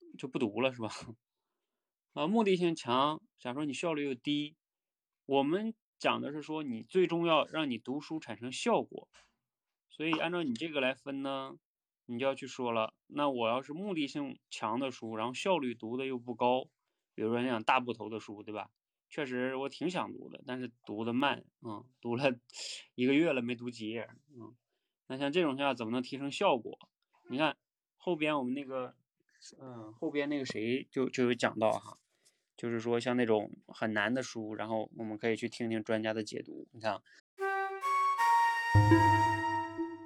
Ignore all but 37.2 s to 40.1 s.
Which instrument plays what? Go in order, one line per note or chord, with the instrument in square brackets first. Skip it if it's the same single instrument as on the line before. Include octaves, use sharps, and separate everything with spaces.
[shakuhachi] G4
C#6
A#5
[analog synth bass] G#2
E4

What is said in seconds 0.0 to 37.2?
就不读了是吧？啊， 目的性强，假如说你效率又低，我们讲的是说你最终要让你读书产生效果，所以按照你这个来分呢。你就要去说了，那我要是目的性强的书，然后效率读的又不高，比如说那样大部头的书，对吧？确实我挺想读的，但是读的慢，嗯，读了一个月了没读几页，嗯，那像这种下怎么能提升效果？你看后边我们那个，嗯，后边那个谁就就有讲到哈，就是说像那种很难的书，然后我们可以去听听专家的解读，你看